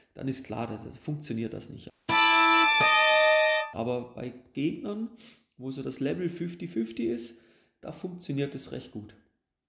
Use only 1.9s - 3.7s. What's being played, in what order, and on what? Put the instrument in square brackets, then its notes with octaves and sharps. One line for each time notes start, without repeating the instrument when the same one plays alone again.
[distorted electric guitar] E4 [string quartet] A5 D6
[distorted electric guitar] D#5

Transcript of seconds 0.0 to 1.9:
Dann ist klar, da funktioniert das nicht.